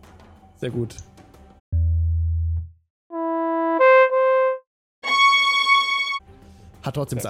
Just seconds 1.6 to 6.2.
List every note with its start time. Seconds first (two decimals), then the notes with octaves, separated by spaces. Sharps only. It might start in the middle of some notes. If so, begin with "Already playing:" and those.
1.73 E2
3.13 E4
3.79 C5
4.12 C5
5.07 C#6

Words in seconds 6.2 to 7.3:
Hat trotzdem Perfekt.